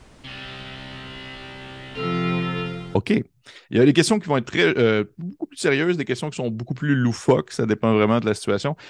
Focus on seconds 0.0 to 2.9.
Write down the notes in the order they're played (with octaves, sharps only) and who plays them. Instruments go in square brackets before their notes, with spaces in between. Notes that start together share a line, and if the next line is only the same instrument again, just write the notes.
[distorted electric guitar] C3 G3
[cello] C3 F3 [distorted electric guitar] F4 [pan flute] A4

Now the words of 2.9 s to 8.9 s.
OK. Il y a des questions qui vont être très, euh, beaucoup plus sérieuses, des questions qui sont beaucoup plus loufoques, ça dépend vraiment de la situation.